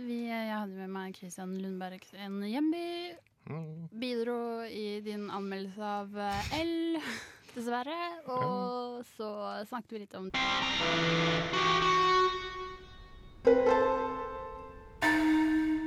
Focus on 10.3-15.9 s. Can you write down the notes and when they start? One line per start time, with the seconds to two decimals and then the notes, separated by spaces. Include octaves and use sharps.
10.34 G3 C4
10.62 C2 A#5
10.81 D3 E3
11.53 F#4 G4
11.82 F#4
13.45 C4 B4
13.66 A4 C5 A5
15.02 D#4 A#5 A6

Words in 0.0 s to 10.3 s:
vi, jeg hadde med meg Christian Lundberg en hjemby. Mm. Bidro i din anmeldelse av eh, L, dessverre. Og så snakket vi litt om